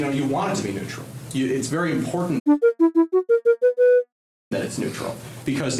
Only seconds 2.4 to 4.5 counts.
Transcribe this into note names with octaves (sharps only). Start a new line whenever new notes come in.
D4
A#4
E4
E4
F#4
A#4
A#4
B4
B4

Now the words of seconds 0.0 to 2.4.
know, you want it to be neutral. You, it's very important